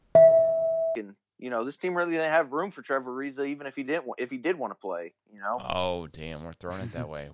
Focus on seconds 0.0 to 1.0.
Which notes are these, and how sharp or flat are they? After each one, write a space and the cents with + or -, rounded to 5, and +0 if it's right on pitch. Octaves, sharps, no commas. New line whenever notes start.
E5 -15